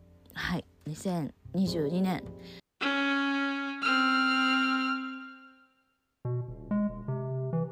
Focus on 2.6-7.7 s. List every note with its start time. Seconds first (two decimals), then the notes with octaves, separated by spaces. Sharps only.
2.81 C#4
3.82 C4 F6
6.25 B2
6.48 D#1
6.71 G#3
6.89 E1
7.08 C3
7.53 E3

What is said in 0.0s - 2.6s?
はい、2022年、